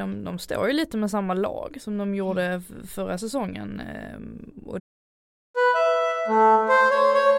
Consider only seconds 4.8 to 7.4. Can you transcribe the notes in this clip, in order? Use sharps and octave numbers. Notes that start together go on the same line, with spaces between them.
B4
E5
A3
C5
C#5
C#5